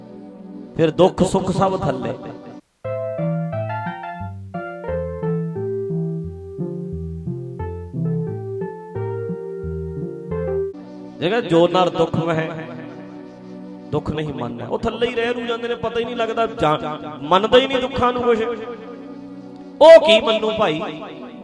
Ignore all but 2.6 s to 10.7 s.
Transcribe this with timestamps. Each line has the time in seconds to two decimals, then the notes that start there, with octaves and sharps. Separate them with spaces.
2.84 A2 C5 E5
3.18 E3 D5 F5
3.52 A2 E5 G5
3.69 F5 A5
3.86 F3 G5 A#5
4.03 F5 A5
4.20 G2
4.54 F3 D5 F5
4.84 A#4
4.88 E2 A4 C5
5.22 E3 A4
5.55 A2 G4
5.90 E3
6.24 F2
6.58 D3 F3
6.92 E2
7.26 C3 F3
7.59 F2 A4
7.93 C3 E3
8.05 A4
8.27 A2 G4
8.61 F3 A4
8.95 A2 G4 A#4
9.29 F3
9.63 E2
9.97 D3
10.02 F3
10.31 E2 A4 C5
10.47 G4